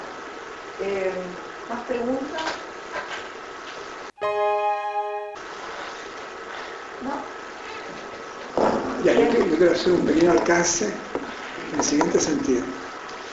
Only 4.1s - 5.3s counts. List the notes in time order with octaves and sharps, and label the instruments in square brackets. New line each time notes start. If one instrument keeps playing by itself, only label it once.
[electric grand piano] G#4 D#5 C6 [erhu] G#5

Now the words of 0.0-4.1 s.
Eh, ¿Más preguntas?